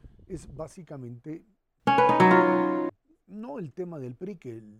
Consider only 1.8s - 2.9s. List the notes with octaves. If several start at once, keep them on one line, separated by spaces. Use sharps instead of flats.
C#4
B4
D#4
F#3
F4